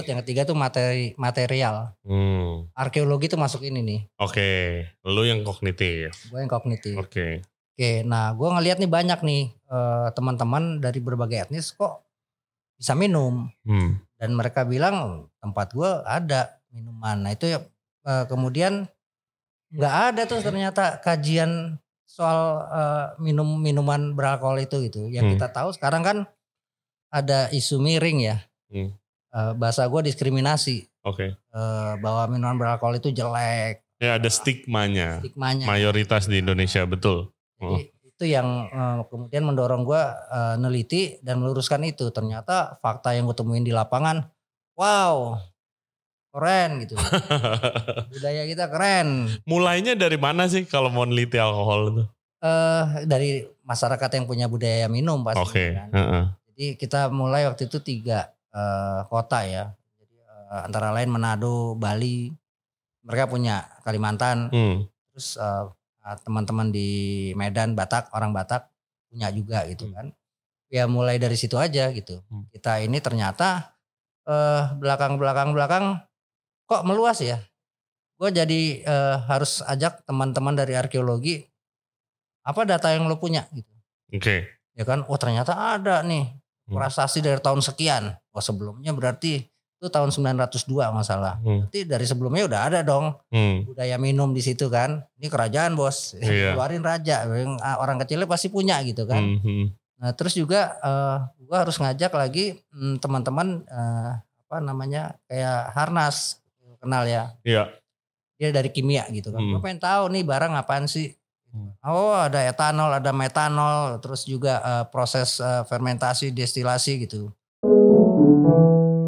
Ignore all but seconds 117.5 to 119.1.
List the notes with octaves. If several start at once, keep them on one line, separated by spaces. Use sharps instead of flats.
G#3 B3
F#3 A3
D3
E3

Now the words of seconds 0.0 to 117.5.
yang ketiga tuh materi material. Hmm, Arkeologi tuh masuk ini nih. Oke. Lu yang kognitif. Gue yang kognitif. Oke. Oke, nah gue ngeliat nih banyak nih eh, teman-teman dari berbagai etnis kok bisa minum Hmm. dan mereka bilang tempat gue ada minuman. Nah itu ya eh, kemudian nggak ada tuh ternyata kajian soal eh, minum minuman beralkohol itu gitu. Yang Hmm. kita tahu sekarang kan ada isu miring ya. Hmm. Eh, bahasa gue diskriminasi Oke. eh, bahwa minuman beralkohol itu jelek, Ya ada stigmanya. stigmanya. Mayoritas di Indonesia betul. Jadi itu yang eh, kemudian mendorong gue eh, neliti dan meluruskan itu. Ternyata fakta yang gue temuin di lapangan, wow, keren gitu. Budaya kita keren. Mulainya dari mana sih kalau mau neliti alkohol itu? Eh dari masyarakat yang punya budaya minum pasti. Oke. kan. heeh. Jadi kita mulai waktu itu tiga eh, kota ya. Jadi eh, antara lain Manado, Bali, mereka punya Kalimantan, Hmm. terus eh, teman-teman di Medan, Batak, orang Batak punya juga gitu Hmm. kan. Ya mulai dari situ aja gitu. Hmm. Kita ini ternyata eh belakang-belakang belakang kok meluas ya. Gue jadi eh, harus ajak teman-teman dari arkeologi apa data yang lo punya gitu. Oke. Ya kan, oh ternyata ada nih. Prestasi dari tahun sekian. Oh sebelumnya berarti itu tahun 902 masalah. Hmm. Berarti dari sebelumnya udah ada dong Hmm. budaya minum di situ kan. Ini kerajaan bos, Iya. keluarin raja. Ah, Orang kecilnya pasti punya gitu kan. Hmm, hmm. Nah terus juga eh gua harus ngajak lagi hmm, teman-teman eh, apa namanya kayak Harnas kenal ya. Iya. Dia dari kimia gitu kan. Hmm. Gue pengen tahu nih barang apaan sih. Hmm. Oh ada etanol, ada metanol, terus juga eh, proses eh, fermentasi, destilasi gitu.